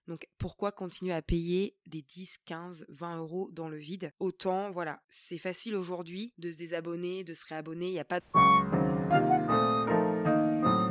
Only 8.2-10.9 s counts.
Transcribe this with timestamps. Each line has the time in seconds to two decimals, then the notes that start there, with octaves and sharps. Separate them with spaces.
8.34 C#2 C#3 F#3 C#6
8.72 D#2 C#3 F#3 C4
9.11 C3 D#3 A#3 F4 F5
9.29 F#5
9.48 A#2 A3 C4 D#6
9.87 F3 A3 D#4 A#4
10.25 D#3 A#3 D#4
10.63 A2 F#3 C4 D#6